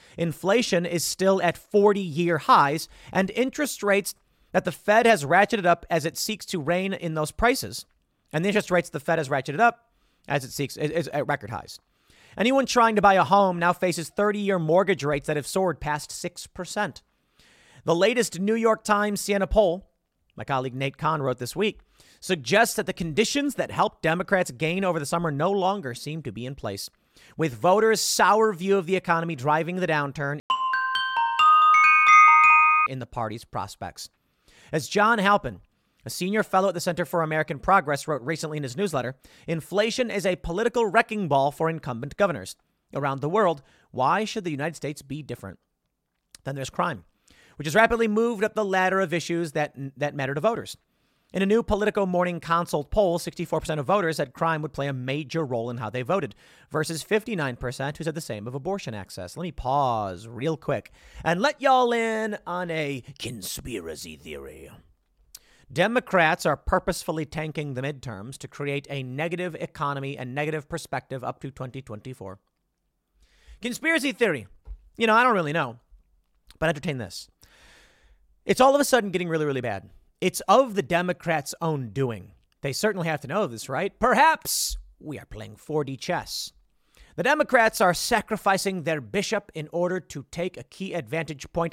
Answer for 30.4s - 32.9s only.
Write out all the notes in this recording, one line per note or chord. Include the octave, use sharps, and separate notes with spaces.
C6 F7
G6
G6 G7
A#5
D#6 F7
D#6
C#7
G6 D#7
D#6 C7
C#7
A#5
D#7
A#5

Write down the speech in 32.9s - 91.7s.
in the party's prospects. As John Halpin, a senior fellow at the Center for American Progress, wrote recently in his newsletter, inflation is a political wrecking ball for incumbent governors. Around the world, why should the United States be different? Then there's crime, which has rapidly moved up the ladder of issues that, that matter to voters. In a new Politico Morning Consult poll, 64% of voters said crime would play a major role in how they voted, versus 59% who said the same of abortion access. Let me pause real quick and let y'all in on a conspiracy theory. Democrats are purposefully tanking the midterms to create a negative economy and negative perspective up to 2024. Conspiracy theory. You know, I don't really know, but entertain this. It's all of a sudden getting really, really bad. It's of the Democrats' own doing. They certainly have to know this, right? Perhaps we are playing 4D chess. The Democrats are sacrificing their bishop in order to take a key advantage point